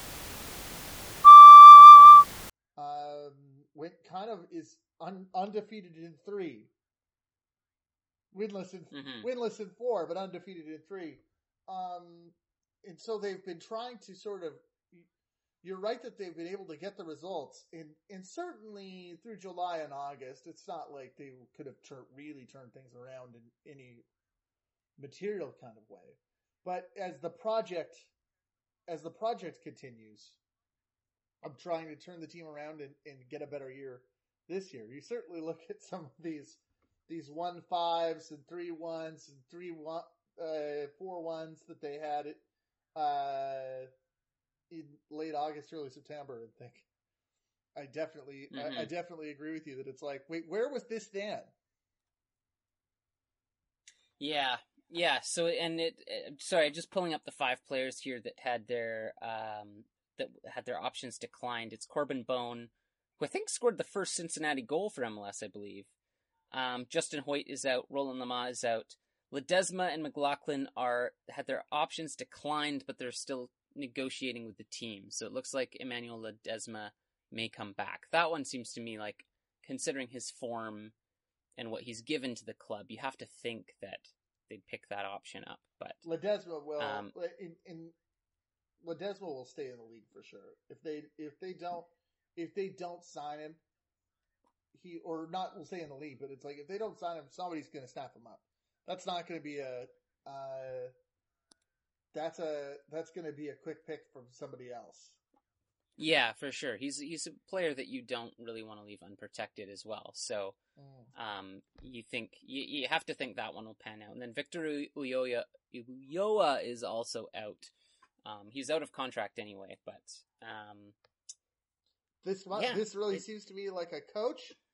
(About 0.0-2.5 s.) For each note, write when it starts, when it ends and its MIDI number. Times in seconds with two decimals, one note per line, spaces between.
1.25 2.19 86